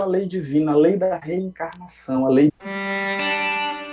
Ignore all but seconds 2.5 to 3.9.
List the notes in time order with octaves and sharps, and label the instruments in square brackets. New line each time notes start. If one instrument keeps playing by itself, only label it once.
[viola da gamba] G3
[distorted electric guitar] D4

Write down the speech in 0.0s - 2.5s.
lei divina, à lei da reencarnação, à lei